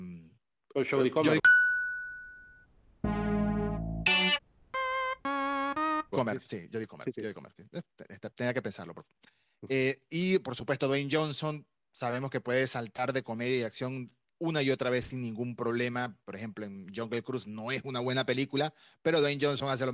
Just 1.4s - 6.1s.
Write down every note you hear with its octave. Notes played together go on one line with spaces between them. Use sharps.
F#6
A1 D#3 G#3
F#3 D5 A5
C5
C#4
D#4